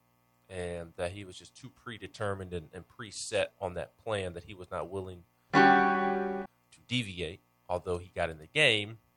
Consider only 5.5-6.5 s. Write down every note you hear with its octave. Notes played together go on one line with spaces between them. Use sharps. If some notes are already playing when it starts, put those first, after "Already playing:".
G3 C#4 F#4 G4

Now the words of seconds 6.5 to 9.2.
to deviate. Although he got in the game,